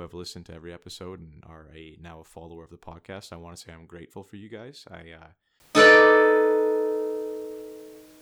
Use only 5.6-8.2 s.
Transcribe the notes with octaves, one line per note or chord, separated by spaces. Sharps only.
D#4 A4 B4 D5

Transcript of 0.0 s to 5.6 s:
have listened to every episode and are a now a follower of the podcast, I want to say I'm grateful for you guys. I uh,